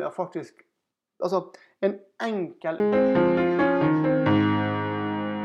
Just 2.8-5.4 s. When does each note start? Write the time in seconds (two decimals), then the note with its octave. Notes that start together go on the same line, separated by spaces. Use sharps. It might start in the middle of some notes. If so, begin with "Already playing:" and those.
Already playing: G#3
2.92 C4
3.15 F3
3.37 F4
3.59 C#4
3.81 D#3
4.04 C4
4.26 G#2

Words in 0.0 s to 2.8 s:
med å faktisk Altså, en enkel